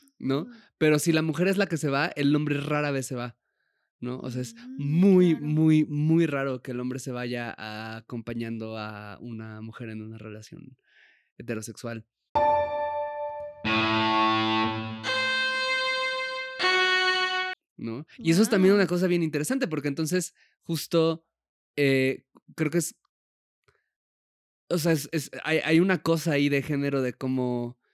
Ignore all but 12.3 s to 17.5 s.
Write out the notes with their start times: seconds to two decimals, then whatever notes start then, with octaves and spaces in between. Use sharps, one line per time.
12.35 D5 A5
13.65 A2
15.04 C5
16.60 F#4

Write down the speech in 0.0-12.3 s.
¿no? Pero si la mujer es la que se va, el hombre rara vez se va, ¿no? O sea, es Mm, muy, claro. muy, muy raro que el hombre se vaya a- acompañando a una mujer en una relación heterosexual,